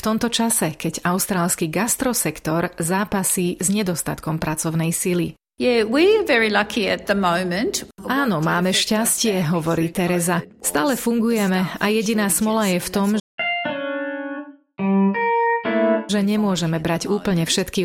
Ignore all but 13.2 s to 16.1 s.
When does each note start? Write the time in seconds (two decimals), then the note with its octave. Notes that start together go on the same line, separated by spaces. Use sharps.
13.39 F5
13.65 C#4 D4
14.79 G3
15.14 A#4
15.65 A3 A#3 D4 E4 A4